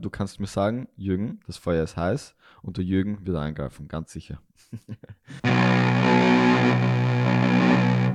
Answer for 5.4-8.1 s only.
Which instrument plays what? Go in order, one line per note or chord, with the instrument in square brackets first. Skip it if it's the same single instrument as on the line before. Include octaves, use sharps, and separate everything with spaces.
[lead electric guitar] B1 B2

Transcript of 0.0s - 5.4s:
Du kannst mir sagen, Jürgen, das Feuer ist heiß und der Jürgen wird eingreifen, ganz sicher.